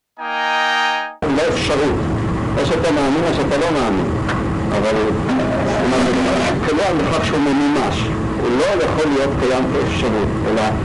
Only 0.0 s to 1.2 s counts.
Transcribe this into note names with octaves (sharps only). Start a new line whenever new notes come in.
A#3 D#4 D#5 G5 G#5 A#5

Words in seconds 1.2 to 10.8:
היא לא אפשרות. או שאתה מאמין או שאתה לא מאמין. אבל קיים בכך שהוא ממומש, הוא לא יכול להיות קיים כאפשרות, אלא